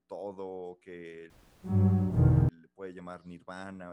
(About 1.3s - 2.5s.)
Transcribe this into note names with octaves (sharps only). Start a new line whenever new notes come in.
G2 F#3
G1 E2 B2 D3 D#3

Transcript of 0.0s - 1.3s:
todo que